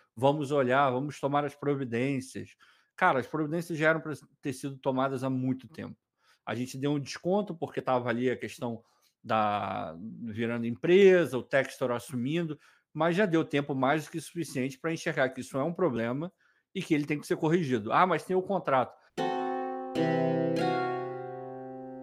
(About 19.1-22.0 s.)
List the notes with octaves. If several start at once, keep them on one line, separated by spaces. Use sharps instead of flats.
C4 F#4 A4
C3 E3
F#4 F5 G#5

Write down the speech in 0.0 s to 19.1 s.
Vamos olhar, vamos tomar as providências. Cara, as providências já eram para ter sido tomadas há muito tempo. A gente deu um desconto porque estava ali a questão da virando empresa, o Textor assumindo, mas já deu tempo mais do que suficiente para enxergar que isso é um problema e que ele tem que ser corrigido. Ah, mas tem o contrato.